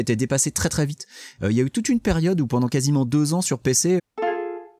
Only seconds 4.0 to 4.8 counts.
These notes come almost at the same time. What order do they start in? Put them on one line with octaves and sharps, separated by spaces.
A4 F4 G#4